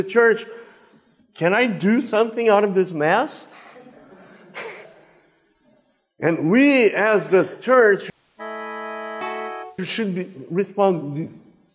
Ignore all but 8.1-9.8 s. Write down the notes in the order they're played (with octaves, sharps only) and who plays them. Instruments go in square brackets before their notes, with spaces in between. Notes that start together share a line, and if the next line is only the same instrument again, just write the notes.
[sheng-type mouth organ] A3 B5 [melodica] E4 D#5 G#5
[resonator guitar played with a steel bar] F#4 A4